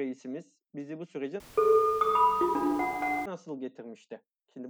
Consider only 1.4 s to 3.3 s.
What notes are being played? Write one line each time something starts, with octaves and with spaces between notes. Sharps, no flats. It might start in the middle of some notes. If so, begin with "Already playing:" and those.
A4
D#6
B5
F4
D4
F#5
F#5